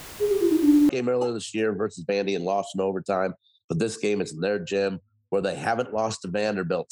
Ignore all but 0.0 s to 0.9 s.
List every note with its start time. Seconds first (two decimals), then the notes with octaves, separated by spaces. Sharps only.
0.20 G#4
0.30 G4
0.40 F4
0.50 D#4
0.62 D4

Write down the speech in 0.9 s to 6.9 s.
game earlier this year versus Vandy and lost in overtime. But this game is in their gym where they haven't lost to Vanderbilt